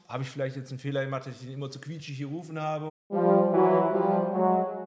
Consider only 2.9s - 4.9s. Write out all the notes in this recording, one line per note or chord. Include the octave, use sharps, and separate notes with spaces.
F3 G3
E3 F#3
F3 G3
F#3 G#3